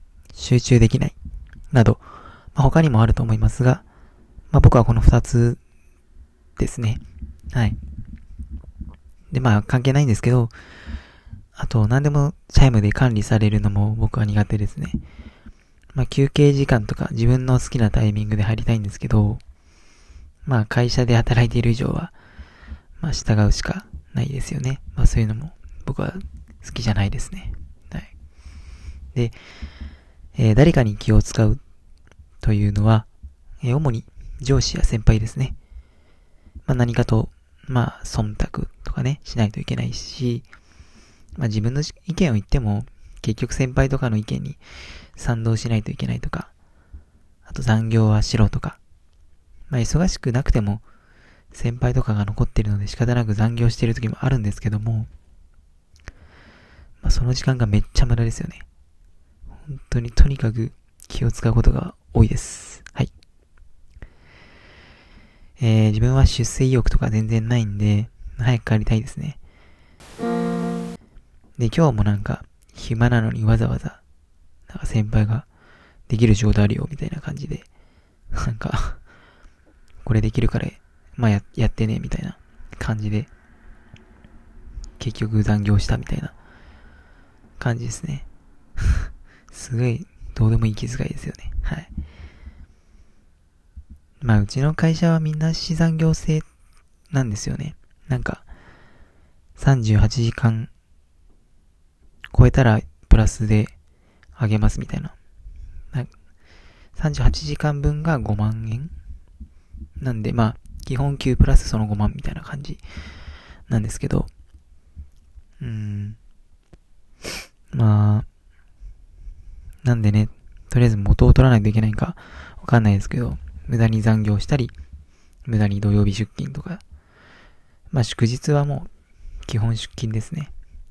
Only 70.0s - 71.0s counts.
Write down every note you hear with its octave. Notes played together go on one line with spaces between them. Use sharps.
F3 A#3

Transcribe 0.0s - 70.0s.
集中できない、など、まあ他にもあると思いますが、まあ僕はこの二つですね。はい。で、まあ関係ないんですけど、あと何でもチャイムで管理されるのも僕は苦手ですね。まあ休憩時間とか自分の好きなタイミングで入りたいんですけど、まあ会社で働いている以上は、まあ従うしかないですよね。まあそういうのも僕は好きじゃないですね。はい。で、えー、誰かに気を使うというのは、えー、主に上司や先輩ですね。まあ何かとまあ、忖度とかね、しないといけないし、まあ自分の意見を言っても、結局先輩とかの意見に賛同しないといけないとか、あと残業はしろとか、まあ忙しくなくても、先輩とかが残ってるので仕方なく残業してる時もあるんですけども、まあその時間がめっちゃ無駄ですよね。本当にとにかく気を使うことが多いです。えー、自分は出世意欲とか全然ないんで、早く帰りたいですね。